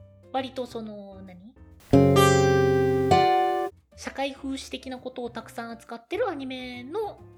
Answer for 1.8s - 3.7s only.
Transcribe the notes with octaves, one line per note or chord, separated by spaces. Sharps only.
F#2 C#3 C4
G4
F4 D5 F#5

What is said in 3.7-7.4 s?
社会風刺的なことをたくさん扱ってるアニメの